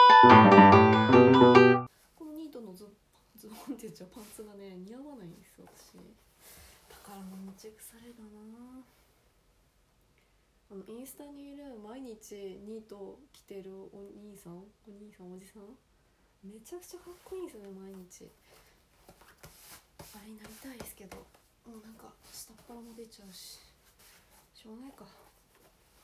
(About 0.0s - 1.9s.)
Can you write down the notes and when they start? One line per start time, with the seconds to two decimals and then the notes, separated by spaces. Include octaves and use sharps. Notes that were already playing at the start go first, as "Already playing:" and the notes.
Already playing: B4
0.09 A5
0.23 B2
0.30 A2 G4
0.44 G2
0.51 G4
0.57 G2
0.72 A2 G4
0.93 B4
1.09 C3
1.13 B2 G4
1.27 C3
1.34 B4
1.41 B2
1.54 B2 G4